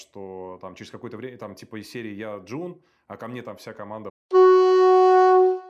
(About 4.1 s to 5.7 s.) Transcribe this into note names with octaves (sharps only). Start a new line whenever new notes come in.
F#4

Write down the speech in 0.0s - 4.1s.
что там через какое-то время, там типа из серии «Я Джун», а ко мне там вся команда